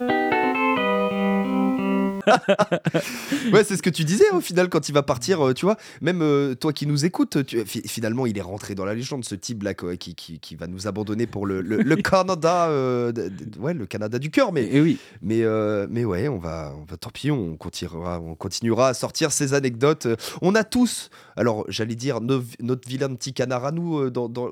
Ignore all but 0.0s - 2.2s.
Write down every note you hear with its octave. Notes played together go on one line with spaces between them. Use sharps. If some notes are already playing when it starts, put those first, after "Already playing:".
Already playing: B3
D#4 G4
F#4 A4
C4
A4 C5
G3 B4 D#5
G3
C4
G3